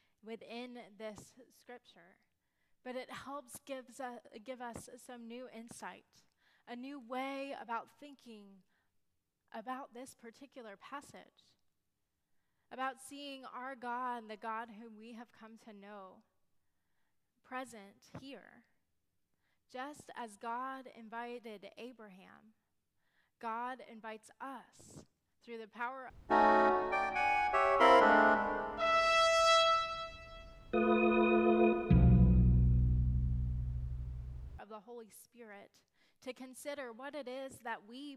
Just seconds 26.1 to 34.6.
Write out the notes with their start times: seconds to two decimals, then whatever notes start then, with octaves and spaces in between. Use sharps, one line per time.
26.30 A3 C#4 D#4 F#4
26.92 D5 G5
27.15 F#5 G#5
27.53 G4 C#5 E5
27.80 C4 E4 A#4 F5 B5 C6
28.01 G#3 A3 D4
28.79 E5
30.73 A3 F4 B4 D#6
31.90 D1 B1 F3